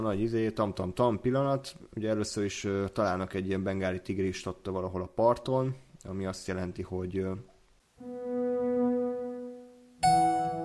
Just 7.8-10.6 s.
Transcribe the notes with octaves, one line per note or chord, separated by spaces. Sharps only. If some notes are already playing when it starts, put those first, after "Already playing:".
B3
E3 F#5